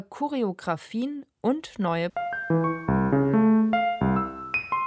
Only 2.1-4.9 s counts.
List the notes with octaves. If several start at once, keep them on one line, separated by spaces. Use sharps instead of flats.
F5
G6
E3
C#6
C2
C#3
A3
F5
C2
E6
D#7
C6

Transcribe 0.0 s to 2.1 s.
Choreografien und neue